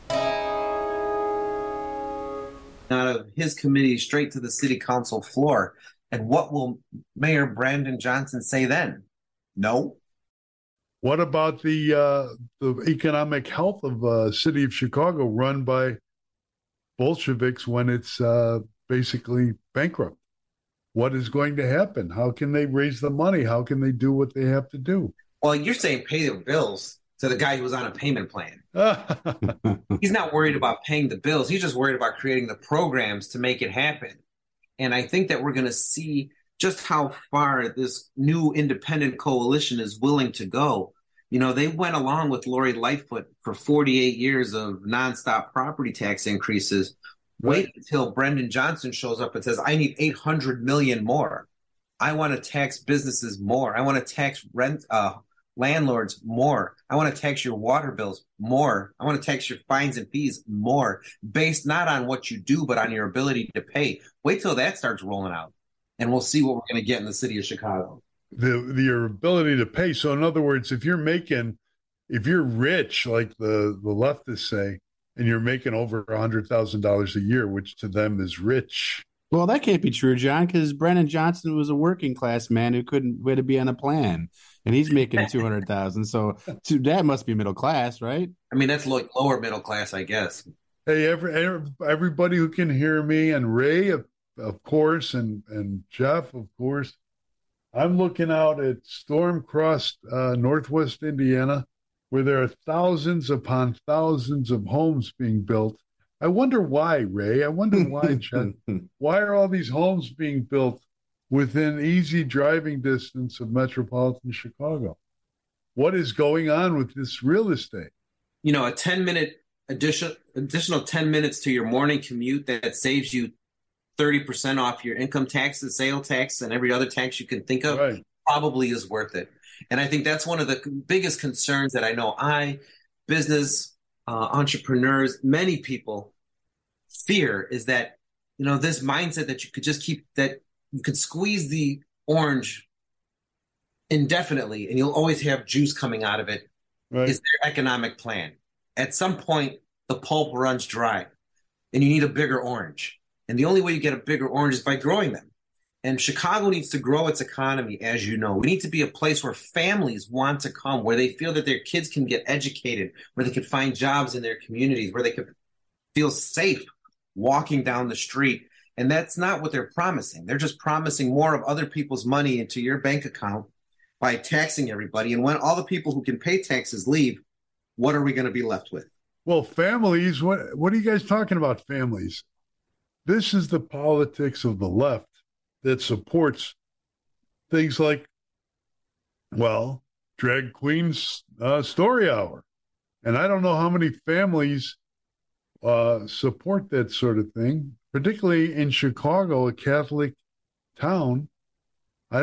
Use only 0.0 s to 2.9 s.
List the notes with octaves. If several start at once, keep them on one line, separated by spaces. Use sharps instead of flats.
C#4 D#4 E4 G#4 C#5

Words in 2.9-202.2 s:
out of his committee straight to the city council floor. And what will Mayor Brandon Johnson say then? No. What about the uh, the economic health of uh, city of Chicago run by Bolsheviks when it's uh, basically bankrupt? What is going to happen? How can they raise the money? How can they do what they have to do? Well, you're saying pay the bills to the guy who was on a payment plan. He's not worried about paying the bills. He's just worried about creating the programs to make it happen. And I think that we're going to see just how far this new independent coalition is willing to go. You know, they went along with Lori Lightfoot for 48 years of nonstop property tax increases. Wait until Brandon Johnson shows up and says, I need 800 million more. I want to tax businesses more. I want to tax rent, uh, landlords more. I want to tax your water bills more. I want to tax your fines and fees more based not on what you do, but on your ability to pay. Wait till that starts rolling out and we'll see what we're going to get in the city of Chicago. The, the your ability to pay. So in other words, if you're making, if you're rich, like the the leftists say, and you're making over a hundred thousand dollars a year, which to them is rich, Well, that can't be true, John, because Brandon Johnson was a working class man who couldn't wait to be on a plan, and he's making two hundred thousand. So to, that must be middle class, right? I mean, that's like lower middle class, I guess. Hey, every, every- everybody who can hear me, and Ray, of, of course, and and Jeff, of course. I'm looking out at storm crossed uh, Northwest Indiana, where there are thousands upon thousands of homes being built. I wonder why, Ray. I wonder why, Jeff. Why are all these homes being built within easy driving distance of metropolitan Chicago? What is going on with this real estate? You know, a 10 minute addition, additional 10 minutes to your morning commute that saves you 30% off your income taxes, sale tax, and every other tax you can think of Right. probably is worth it. And I think that's one of the biggest concerns that I know I, business, uh, entrepreneurs, many people fear is that, you know, this mindset that you could just keep, that you could squeeze the orange indefinitely and you'll always have juice coming out of it Right. is their economic plan. At some point, the pulp runs dry and you need a bigger orange. And the only way you get a bigger orange is by growing them. And Chicago needs to grow its economy, as you know. We need to be a place where families want to come, where they feel that their kids can get educated, where they can find jobs in their communities, where they can feel safe walking down the street. And that's not what they're promising. They're just promising more of other people's money into your bank account by taxing everybody. And when all the people who can pay taxes leave, what are we going to be left with? Well, families, what what are you guys talking about families? This is the politics of the left that supports things like well, drag queens uh, story hour. And I don't know how many families uh, support that sort of thing, particularly in Chicago, a Catholic town. I